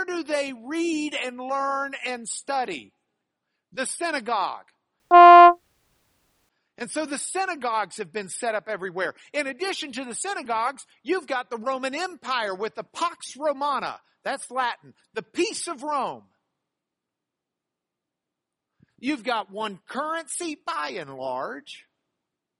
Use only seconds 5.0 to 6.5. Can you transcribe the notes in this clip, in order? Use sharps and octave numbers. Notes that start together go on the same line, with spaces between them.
F4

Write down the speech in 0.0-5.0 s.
do they read and learn and study? The synagogue.